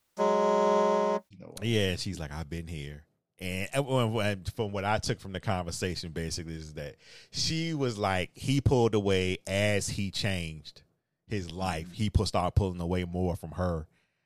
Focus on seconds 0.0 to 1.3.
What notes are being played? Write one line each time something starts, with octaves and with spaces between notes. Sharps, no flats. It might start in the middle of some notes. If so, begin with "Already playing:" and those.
F#3 G#3